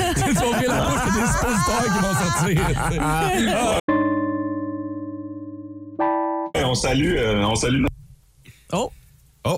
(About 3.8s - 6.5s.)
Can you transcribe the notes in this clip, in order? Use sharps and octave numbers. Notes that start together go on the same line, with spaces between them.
G#2 D4 D#4 C#5 C6 A6
E4 D5 G5 A5 B5